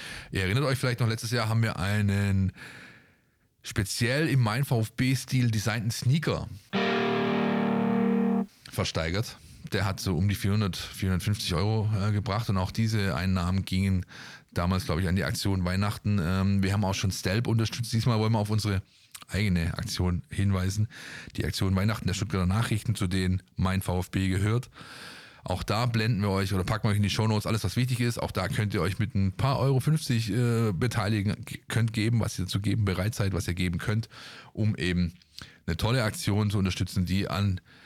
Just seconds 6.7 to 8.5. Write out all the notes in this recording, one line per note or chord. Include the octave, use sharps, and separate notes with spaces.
G3 A#3